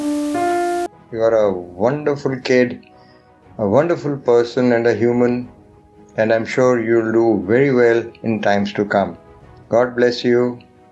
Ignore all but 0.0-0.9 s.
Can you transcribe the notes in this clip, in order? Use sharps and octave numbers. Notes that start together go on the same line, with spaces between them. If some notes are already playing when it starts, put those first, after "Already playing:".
Already playing: D4
F4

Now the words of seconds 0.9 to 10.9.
You are a wonderful kid, a wonderful person, and a human, and I'm sure you'll do very well in times to come. God bless you.